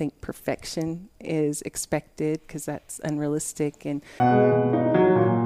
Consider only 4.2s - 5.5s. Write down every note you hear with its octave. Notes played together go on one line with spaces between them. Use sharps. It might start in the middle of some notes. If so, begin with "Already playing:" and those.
Already playing: B2 F#5
G#3
B2
D#4
F#3
A#2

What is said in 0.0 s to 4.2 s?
think perfection is expected because that's unrealistic. And